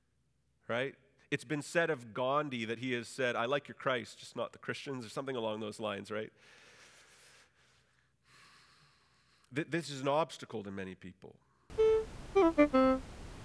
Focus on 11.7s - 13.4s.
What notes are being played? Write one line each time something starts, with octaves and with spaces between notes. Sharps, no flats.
A4
G4
E4
D4
C4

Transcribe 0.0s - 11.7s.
Right? It's been said of Gandhi that he has said, I like your Christ, just not the Christians, or something along those lines, right? This is an obstacle to many people.